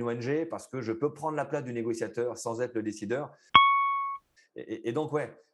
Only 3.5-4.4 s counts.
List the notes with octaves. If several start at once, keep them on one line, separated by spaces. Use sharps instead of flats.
C#6